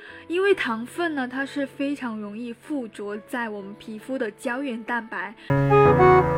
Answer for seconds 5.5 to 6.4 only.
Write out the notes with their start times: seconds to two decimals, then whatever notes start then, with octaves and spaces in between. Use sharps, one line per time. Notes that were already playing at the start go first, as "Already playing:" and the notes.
Already playing: C#3
5.70 G#4 G#5
5.86 E2
5.99 F#4 F#5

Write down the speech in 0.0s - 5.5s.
因为糖分呢，它是非常容易附着在我们皮肤的胶原蛋白，